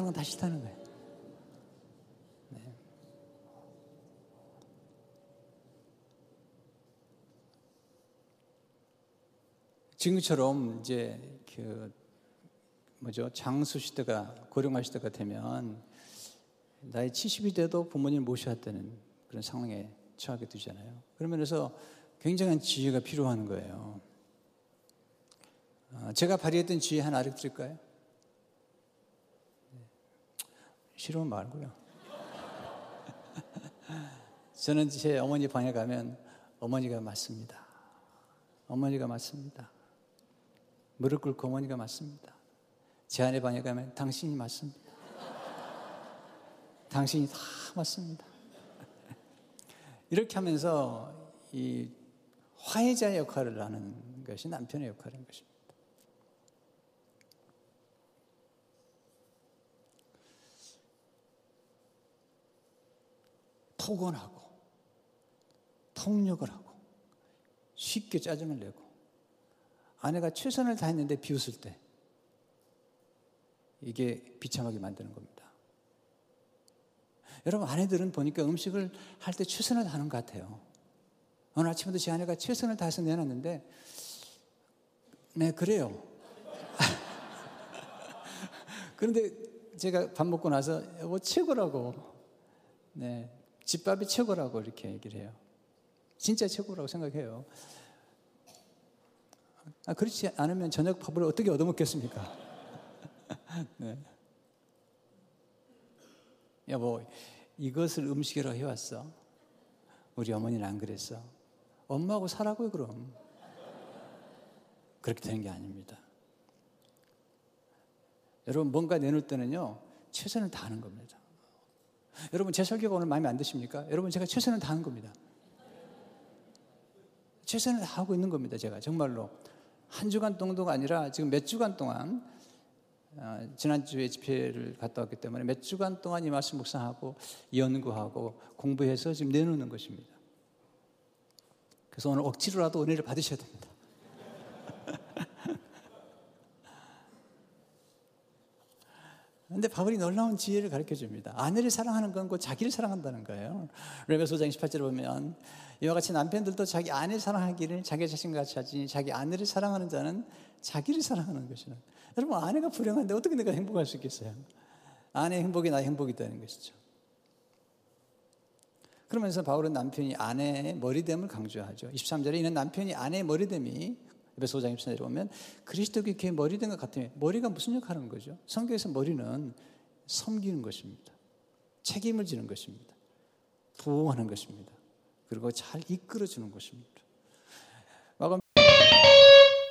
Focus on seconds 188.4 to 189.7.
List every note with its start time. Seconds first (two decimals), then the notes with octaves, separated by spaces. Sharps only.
188.57 D5
188.69 C#5
188.80 D#5
188.92 A#5
189.04 C#5